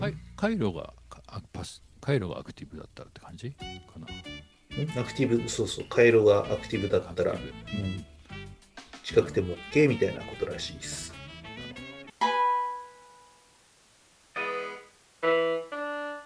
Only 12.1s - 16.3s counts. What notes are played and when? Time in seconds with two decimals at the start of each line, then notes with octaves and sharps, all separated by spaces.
12.21 B4 G#5 B5
14.36 E3 G#3 B3 D5 D#5
15.23 E3
15.72 D4